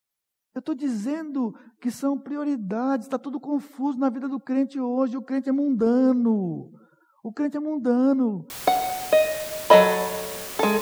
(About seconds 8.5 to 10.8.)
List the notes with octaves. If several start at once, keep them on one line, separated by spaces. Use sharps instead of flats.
F#5
D#5
F#3 A4 D#5 B5
G#3 A4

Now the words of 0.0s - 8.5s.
Eu estou dizendo que são prioridades. Está tudo confuso na vida do crente hoje. O crente é mundano. O crente é mundano.